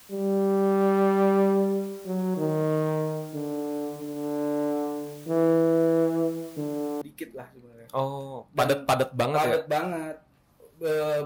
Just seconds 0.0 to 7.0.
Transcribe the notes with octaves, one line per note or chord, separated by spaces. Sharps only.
G3
F#3
D#3
D3
D3
E3
D3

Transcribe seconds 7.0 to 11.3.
dikit lah sebenarnya. Oh, padat-padat banget ya. padat banget. Eh,